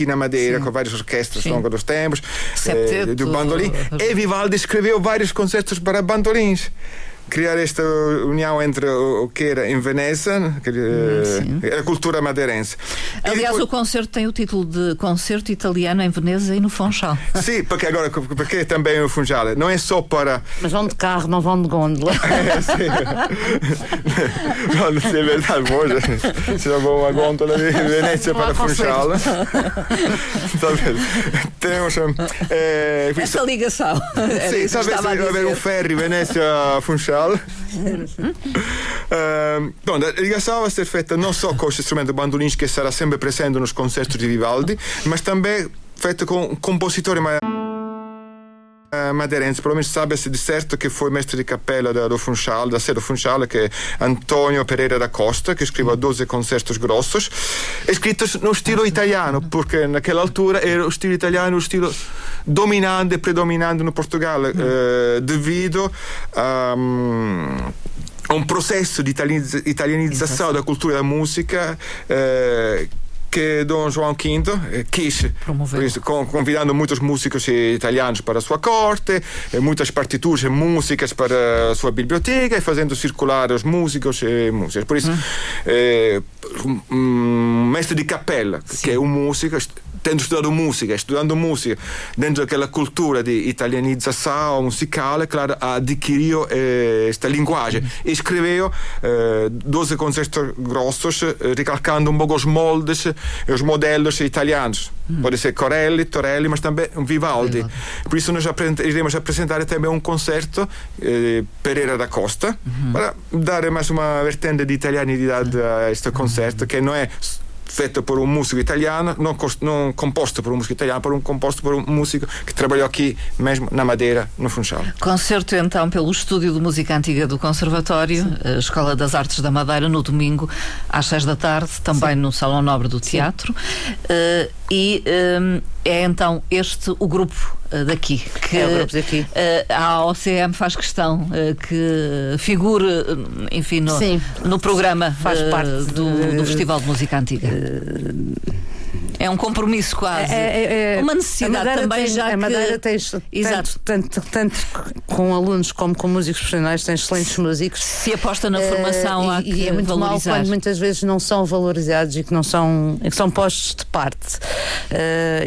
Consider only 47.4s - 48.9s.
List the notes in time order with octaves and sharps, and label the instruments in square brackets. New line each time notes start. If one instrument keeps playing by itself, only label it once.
[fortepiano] A3